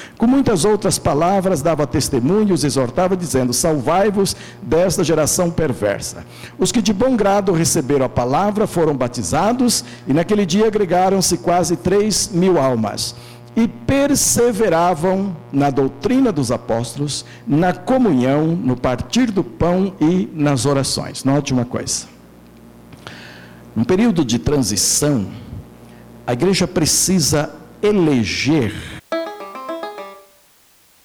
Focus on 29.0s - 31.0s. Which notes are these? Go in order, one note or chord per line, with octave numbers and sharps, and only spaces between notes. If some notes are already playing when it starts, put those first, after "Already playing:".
E4
G#4
G3
C4
E4
G#4
G3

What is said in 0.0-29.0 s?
Com muitas outras palavras dava testemunho e os exortava, dizendo: Salvai-vos desta geração perversa. Os que de bom grado receberam a palavra foram batizados, e naquele dia agregaram-se quase três mil almas e perseveravam na doutrina dos apóstolos, na comunhão, no partir do pão e nas orações. Note uma coisa. Num período de transição, a igreja precisa eleger